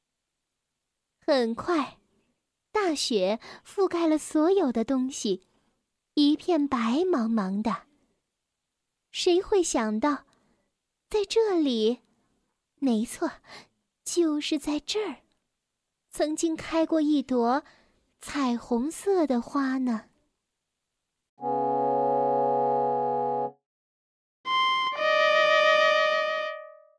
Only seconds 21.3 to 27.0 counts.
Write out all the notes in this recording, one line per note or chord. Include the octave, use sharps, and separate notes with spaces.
C#3 B3 C#4
C6
D5 D#5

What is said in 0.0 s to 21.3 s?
很快，大雪覆盖了所有的东西，一片白茫茫的。谁会想到，在这里？没错，就是在这儿，曾经开过一朵彩虹色的花呢。